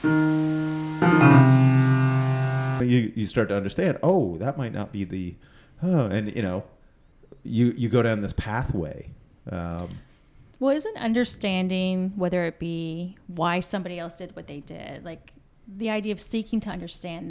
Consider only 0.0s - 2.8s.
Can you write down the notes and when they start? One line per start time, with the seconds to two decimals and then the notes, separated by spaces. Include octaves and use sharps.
0.04 D#3
1.02 F3
1.11 D#3
1.21 C#3
1.30 C3